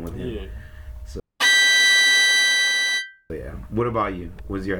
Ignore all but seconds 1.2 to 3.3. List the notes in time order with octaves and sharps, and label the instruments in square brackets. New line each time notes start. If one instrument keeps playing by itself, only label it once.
[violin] G6 B6